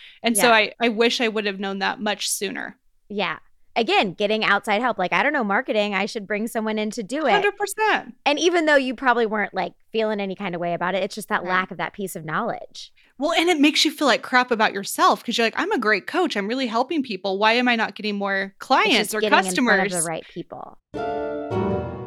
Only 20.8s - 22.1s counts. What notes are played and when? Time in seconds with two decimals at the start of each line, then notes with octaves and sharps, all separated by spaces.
20.94 D4 A4 E5 F5
21.51 F2 A2 G3 F#4 A#4
21.70 B2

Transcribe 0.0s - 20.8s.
And so I, I wish I would have known that much sooner. Yeah. Again, getting outside help. Like, I don't know marketing. I should bring someone in to do it. 100%. And even though you probably weren't like feeling any kind of way about it, it's just that Right. lack of that piece of knowledge. Well, and it makes you feel like crap about yourself because you're like, I'm a great coach. I'm really helping people. Why am I not getting more clients or customers? in front of the right people.